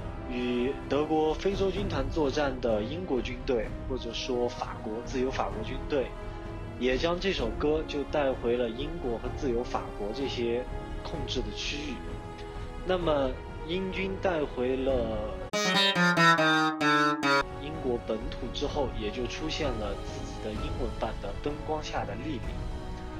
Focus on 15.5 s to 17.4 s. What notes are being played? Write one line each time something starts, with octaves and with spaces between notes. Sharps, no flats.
G#3
F#3
G3
F3
E3
D#3
D3
C#3